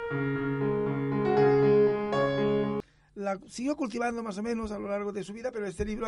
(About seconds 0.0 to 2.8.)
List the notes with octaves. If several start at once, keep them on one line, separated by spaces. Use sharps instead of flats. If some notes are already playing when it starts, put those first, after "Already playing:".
Already playing: A#4
C#3
C#3
G#3
C#3
G#3
F#4
C#3 G#4
G#3
G#3
C#3 C#5
G#3
G#3